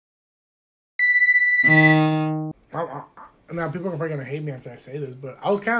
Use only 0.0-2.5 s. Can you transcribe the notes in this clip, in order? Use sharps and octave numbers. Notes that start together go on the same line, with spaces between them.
B6
D#3